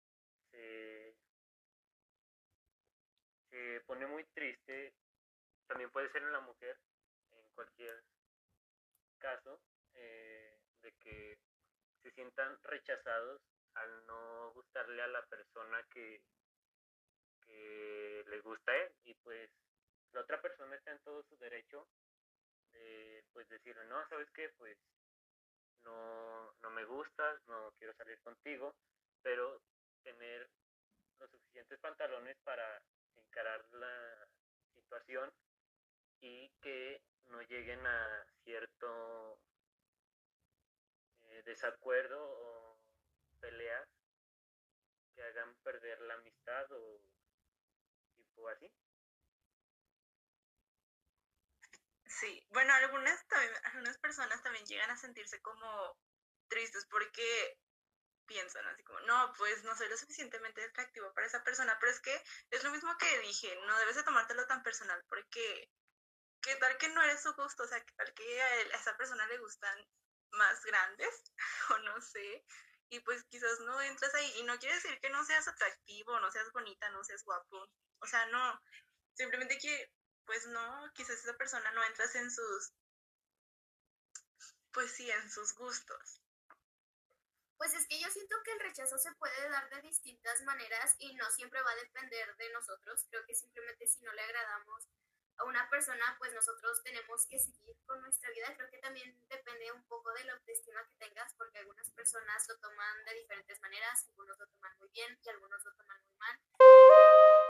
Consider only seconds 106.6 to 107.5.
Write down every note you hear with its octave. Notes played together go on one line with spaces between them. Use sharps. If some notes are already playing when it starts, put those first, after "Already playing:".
Already playing: C5
D#5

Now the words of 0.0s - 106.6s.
se, se pone muy triste, también puede ser en la mujer, en cualquier caso, eh, de que se sientan rechazados al no gustarle a la persona que, que le gusta a él. Y pues la otra persona está en todo su derecho de pues decirle no sabes qué pues no no me gustas no quiero salir contigo pero tener los suficientes pantalones para encarar la situación y que no lleguen a cierto eh, desacuerdo peleas que hagan perder la amistad o tipo así. Sí, bueno, algunas, también, algunas personas también llegan a sentirse como tristes porque piensan así como, no, pues no soy lo suficientemente atractivo para esa persona, pero es que es lo mismo que dije, no debes de tomártelo tan personal porque qué tal que no eres su gusto, o sea, qué tal que a, él, a esa persona le gustan más grandes o no sé, y pues quizás no entras ahí y no quiere decir que no seas atractivo, no seas bonita, no seas guapo, o sea, no, simplemente que pues no, quizás esa persona no entras en sus, pues sí, en sus gustos. Pues es que yo siento que el rechazo se puede dar de distintas maneras y no siempre va a depender de nosotros. Creo que simplemente si no le agradamos persona, pues nosotros tenemos que seguir con nuestra vida. Creo que también depende un poco de la autoestima que tengas, porque algunas personas lo toman de diferentes maneras, algunos lo toman muy bien y algunos lo toman muy mal.